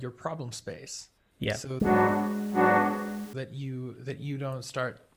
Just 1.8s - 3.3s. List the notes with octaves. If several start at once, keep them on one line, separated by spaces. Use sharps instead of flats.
G#2 F#3 G#3 B3 D4 F#4
G#2 F#3 B3 D4 F#4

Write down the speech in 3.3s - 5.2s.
that you that you don't start